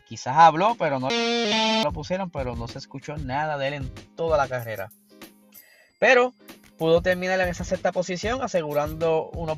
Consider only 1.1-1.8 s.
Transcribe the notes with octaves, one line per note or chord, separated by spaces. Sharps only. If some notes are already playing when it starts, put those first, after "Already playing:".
Already playing: A#3
G#3
A3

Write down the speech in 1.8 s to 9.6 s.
lo pusieron, pero no se escuchó nada de él en toda la carrera. Pero pudo terminar en esa sexta posición, asegurando unos